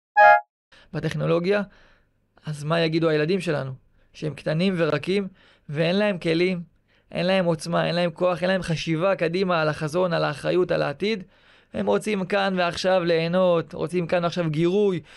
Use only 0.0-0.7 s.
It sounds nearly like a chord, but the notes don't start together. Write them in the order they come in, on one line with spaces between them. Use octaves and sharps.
G#5 D#5 F5